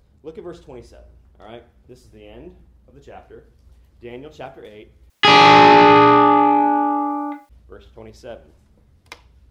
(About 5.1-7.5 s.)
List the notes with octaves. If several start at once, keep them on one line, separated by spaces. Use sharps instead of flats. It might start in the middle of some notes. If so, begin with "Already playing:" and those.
D4 G#4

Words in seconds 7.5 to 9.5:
verse twenty-seven.